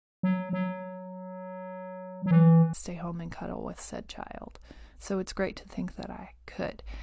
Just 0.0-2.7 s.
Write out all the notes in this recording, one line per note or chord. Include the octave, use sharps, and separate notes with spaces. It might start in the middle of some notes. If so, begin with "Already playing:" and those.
F#3
F#3
F#3
E3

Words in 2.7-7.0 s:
stay home and cuddle with said child. So it's great to think that I could.